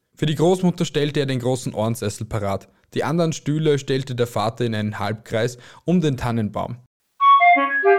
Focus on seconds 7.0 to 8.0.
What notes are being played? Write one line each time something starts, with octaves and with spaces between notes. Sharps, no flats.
C#6
F5
C#4
G#6
G4 F5 G#5